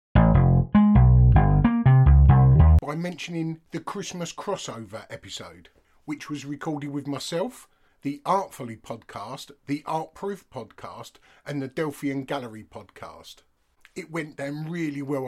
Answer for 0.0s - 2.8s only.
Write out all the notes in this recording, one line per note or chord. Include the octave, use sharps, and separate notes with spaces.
A1
F1
G#3
B1
G1
A#3
C3
C#2
C2
D#2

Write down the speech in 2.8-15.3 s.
by mentioning the Christmas crossover episode, which was recorded with myself, the Artfully podcast, the Art Proof podcast, and the Delphian Gallery podcast. It went down really well.